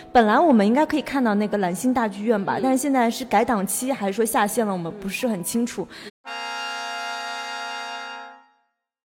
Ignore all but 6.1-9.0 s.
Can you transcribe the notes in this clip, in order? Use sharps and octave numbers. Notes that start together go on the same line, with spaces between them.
A#3 C4 F5 G#5 A#5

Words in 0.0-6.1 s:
本来我们应该可以看到那个蓝星大剧院吧，但是现在是改档期还是说下线了，我们不是很清楚，